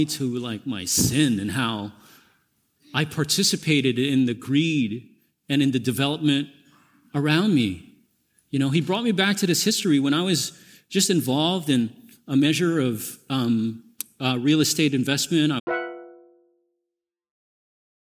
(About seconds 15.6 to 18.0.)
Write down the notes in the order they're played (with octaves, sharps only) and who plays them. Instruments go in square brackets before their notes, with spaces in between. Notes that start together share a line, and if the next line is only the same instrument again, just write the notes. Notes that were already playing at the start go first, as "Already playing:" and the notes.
[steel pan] F4 B4 E5 F#5